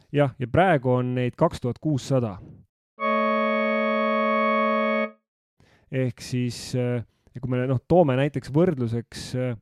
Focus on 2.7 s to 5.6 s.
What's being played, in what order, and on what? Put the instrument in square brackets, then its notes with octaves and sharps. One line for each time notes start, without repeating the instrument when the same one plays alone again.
[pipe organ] A3 C#5 D#5 C#6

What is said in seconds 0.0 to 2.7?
jah, ja praegu on neid kaks tuhat kuussada.